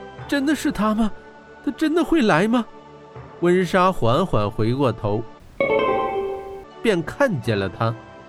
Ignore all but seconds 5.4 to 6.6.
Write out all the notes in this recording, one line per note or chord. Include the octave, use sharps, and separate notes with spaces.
C#5
A4
C5
G4